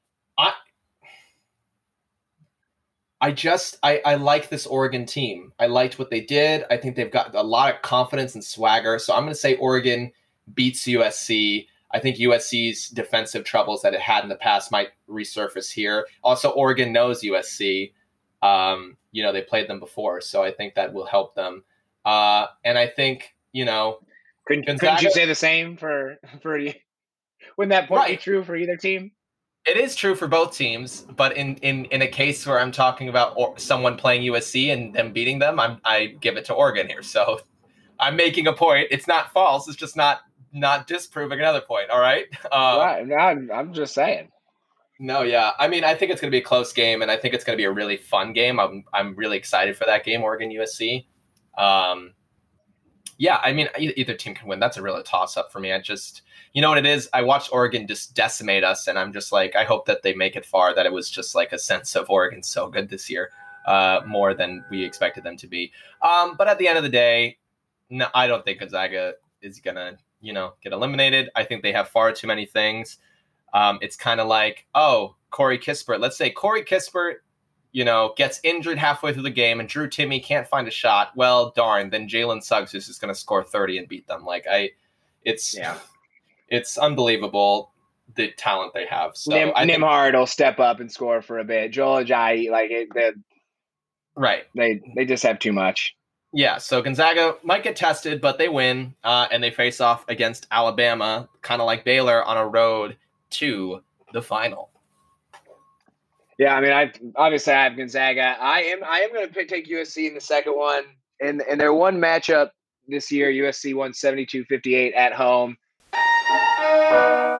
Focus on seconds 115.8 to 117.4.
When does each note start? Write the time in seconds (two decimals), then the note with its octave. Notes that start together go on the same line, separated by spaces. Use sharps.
115.93 A#5
116.29 A#4 G#5 A5
116.60 D#4
116.90 B3 D5 F5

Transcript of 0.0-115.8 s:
I I just I, I like this Oregon team. I liked what they did. I think they've got a lot of confidence and swagger. So I'm going to say Oregon beats USC. I think USC's defensive troubles that it had in the past might resurface here. Also, Oregon knows USC. Um, you know they played them before, so I think that will help them. Uh, and I think you know, couldn't, Gonzaga, couldn't you say the same for for wouldn't that point right. be true for either team? It is true for both teams, but in in in a case where I'm talking about or, someone playing USC and them beating them, I'm I give it to Oregon here. So I'm making a point. It's not false. It's just not not disproving another point. All right. Um, right. I'm, I'm just saying. No, yeah. I mean, I think it's going to be a close game, and I think it's going to be a really fun game. I'm I'm really excited for that game, Oregon USC. Um, yeah, I mean, either team can win. That's a real toss up for me. I just you know what it is? I watched Oregon just decimate us, and I'm just like, I hope that they make it far. That it was just like a sense of Oregon so good this year, uh, more than we expected them to be. Um, but at the end of the day, no, I don't think Gonzaga is gonna, you know, get eliminated. I think they have far too many things. Um, it's kind of like, oh, Corey Kispert. Let's say Corey Kispert, you know, gets injured halfway through the game, and Drew Timme can't find a shot. Well, darn, then Jalen Suggs is just going to score thirty and beat them. Like I, it's yeah it's unbelievable the talent they have. So Nim, Nembhard will step up and score for a bit. Joel Ayayi, like it, they, right, they they just have too much. Yeah, so Gonzaga might get tested, but they win, uh, and they face off against Alabama, kind of like Baylor on a road to the final. Yeah, I mean, I obviously I have Gonzaga. I am I am going to take USC in the second one, and and their one matchup this year, USC won 72-58 at home.